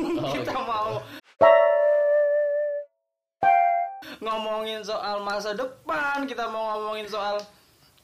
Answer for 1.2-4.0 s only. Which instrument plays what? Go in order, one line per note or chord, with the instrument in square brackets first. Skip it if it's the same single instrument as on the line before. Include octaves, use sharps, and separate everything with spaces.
[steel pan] C#5 E5 A#5 [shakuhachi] D5
[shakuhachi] F5 [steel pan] G5